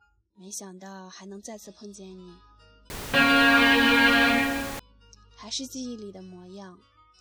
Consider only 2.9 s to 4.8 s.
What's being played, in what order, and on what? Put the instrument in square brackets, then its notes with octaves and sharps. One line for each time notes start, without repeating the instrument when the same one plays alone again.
[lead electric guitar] A#3 [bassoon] C#4